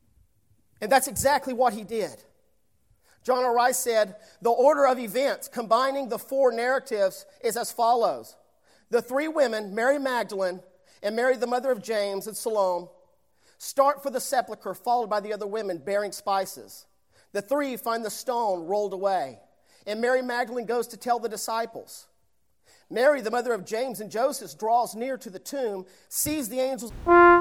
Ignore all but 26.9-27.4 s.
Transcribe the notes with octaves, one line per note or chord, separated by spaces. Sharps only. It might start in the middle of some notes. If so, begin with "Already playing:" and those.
F4